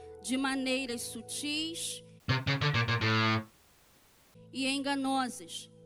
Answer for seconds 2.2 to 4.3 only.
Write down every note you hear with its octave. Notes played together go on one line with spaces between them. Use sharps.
C3
C#3
D3
A#2
A#2
A2